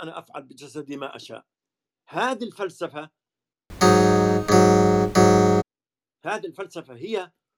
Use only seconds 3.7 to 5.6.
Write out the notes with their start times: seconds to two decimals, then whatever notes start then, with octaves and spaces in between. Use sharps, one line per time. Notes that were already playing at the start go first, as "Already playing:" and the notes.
3.81 G#2 F#3 D#4
4.49 G#2 F#3
5.15 G#2 F#3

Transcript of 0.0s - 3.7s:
أنا أفعل بجسدي ما أشاء. هذه الفلسفة